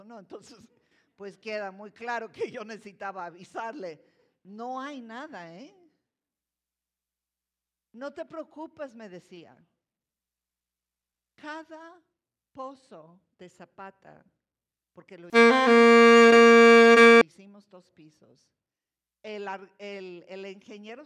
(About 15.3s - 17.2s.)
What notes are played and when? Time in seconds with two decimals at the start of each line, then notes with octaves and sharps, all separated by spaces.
15.34 A#3
15.51 C4
15.67 A#3
16.32 A#3
16.97 A#3